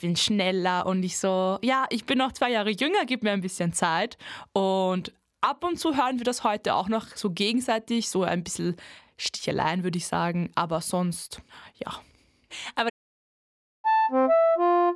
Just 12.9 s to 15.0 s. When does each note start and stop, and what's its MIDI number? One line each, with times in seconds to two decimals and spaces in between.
13.86 14.06 81
14.11 14.25 60
14.29 14.54 76
14.58 14.89 65